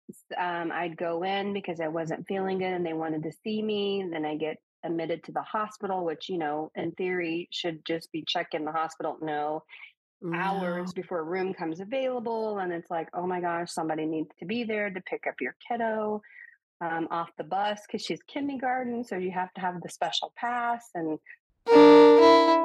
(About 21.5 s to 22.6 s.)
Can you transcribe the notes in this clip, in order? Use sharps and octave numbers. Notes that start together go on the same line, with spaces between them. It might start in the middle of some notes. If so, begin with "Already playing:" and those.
D4 A#4
E4